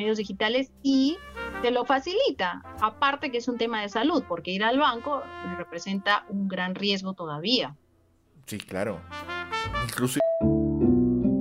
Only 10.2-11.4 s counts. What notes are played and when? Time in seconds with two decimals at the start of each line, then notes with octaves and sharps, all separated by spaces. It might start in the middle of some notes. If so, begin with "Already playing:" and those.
Already playing: E5
10.41 D2 D3 A3 E4
10.81 B1 B2 B3 F4
11.22 C3 G3 C4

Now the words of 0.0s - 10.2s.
medios digitales y te lo facilita. Aparte que es un tema de salud, porque ir al banco representa un gran riesgo todavía. Sí, claro. Incluso